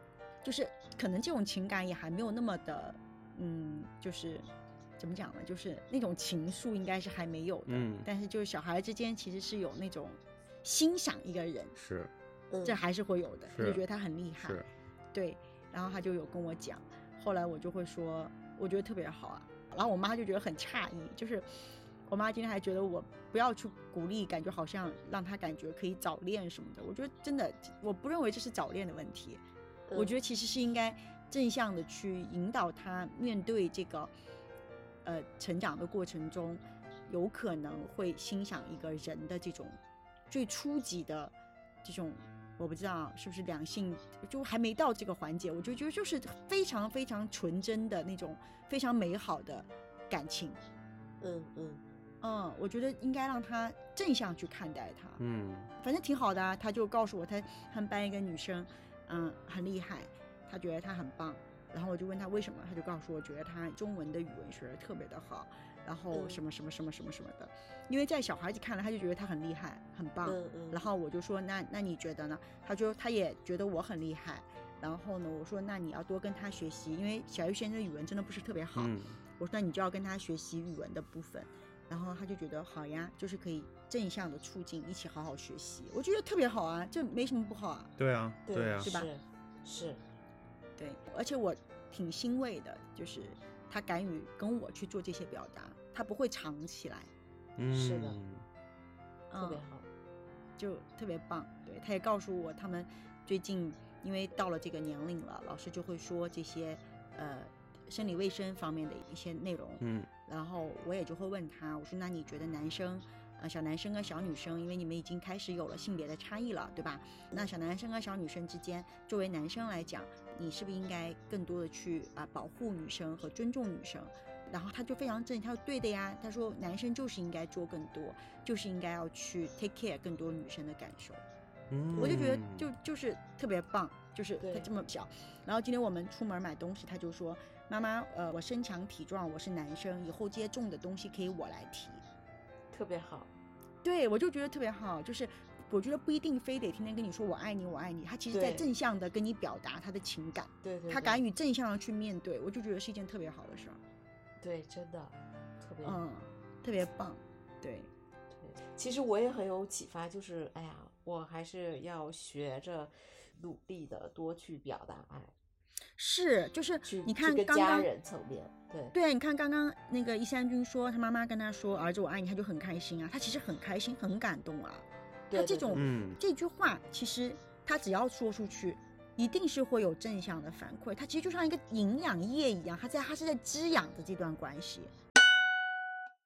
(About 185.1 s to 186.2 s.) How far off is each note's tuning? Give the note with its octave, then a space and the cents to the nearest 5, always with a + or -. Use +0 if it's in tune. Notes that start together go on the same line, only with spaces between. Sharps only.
F#5 +5